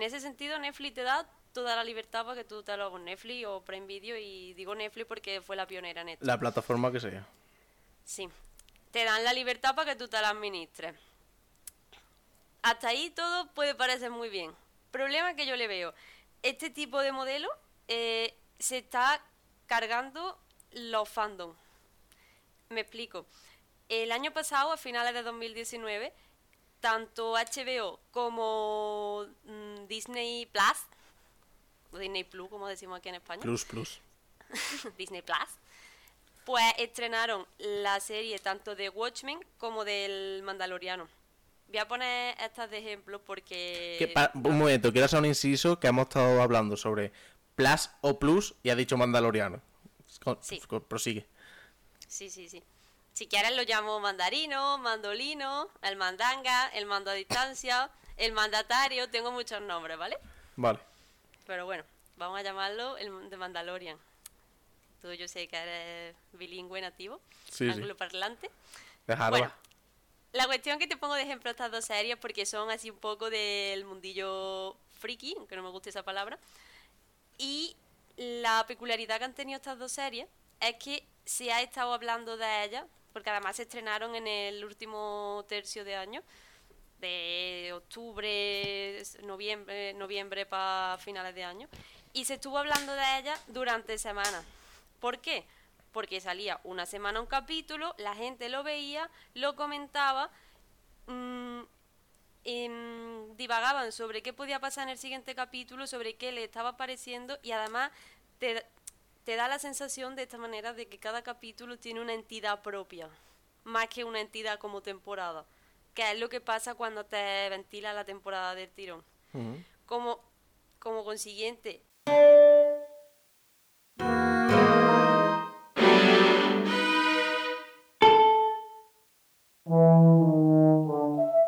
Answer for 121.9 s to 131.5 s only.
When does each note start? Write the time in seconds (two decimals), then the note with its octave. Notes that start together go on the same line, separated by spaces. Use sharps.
122.07 D4
123.99 E2 A#3 F#4
124.49 E3 G#3 B3 C5 D#5
124.88 D#4
125.78 F#3 G3 A3 B3 D4 A4
126.65 D#4 B4
128.02 A4
129.68 E3
130.20 D#3
130.87 D3
131.17 E5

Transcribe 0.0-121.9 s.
ese sentido, Netflix te da toda la libertad para que tú te lo hagas Netflix o Prime Video y digo Netflix porque fue la pionera en esto. La plataforma que sea. Sí. Te dan la libertad para que tú te la administres. Hasta ahí todo puede parecer muy bien. Problema que yo le veo. Este tipo de modelo eh, se está cargando los fandom. Me explico. El año pasado, a finales de 2019, tanto HBO como mm, Disney Plus Disney Plus, como decimos aquí en España. Plus, plus. Disney Plus. Pues estrenaron la serie tanto de Watchmen como del Mandaloriano. Voy a poner estas de ejemplo porque... un momento, quiero hacer un inciso que hemos estado hablando sobre Plus o Plus y ha dicho Mandaloriano. sí. Prosigue. Sí, sí, sí. Si quieres lo llamo mandarino, mandolino, el mandanga, el mando a distancia, el mandatario, tengo muchos nombres, ¿vale? Vale. Pero bueno, vamos a llamarlo el de Mandalorian. Tú yo sé que eres bilingüe nativo, sí, angloparlante. Bueno, la cuestión que te pongo de ejemplo estas dos series porque son así un poco del mundillo friki, aunque no me guste esa palabra. Y la peculiaridad que han tenido estas dos series es que se ha estado hablando de ellas, porque además se estrenaron en el último tercio de año, de octubre, noviembre, noviembre para finales de año, y se estuvo hablando de ella durante semanas. ¿Por qué? Porque salía una semana un capítulo, la gente lo veía, lo comentaba, mmm, divagaban sobre qué podía pasar en el siguiente capítulo, sobre qué le estaba pareciendo y además te, te da la sensación de esta manera de que cada capítulo tiene una entidad propia, más que una entidad como temporada que es lo que pasa cuando te ventila la temporada del tirón. como, como consiguiente,